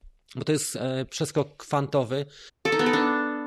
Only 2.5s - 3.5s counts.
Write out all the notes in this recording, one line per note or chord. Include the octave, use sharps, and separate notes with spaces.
A4
D#4
B3
A4
D4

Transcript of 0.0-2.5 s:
bo to jest e, przeskok kwantowy,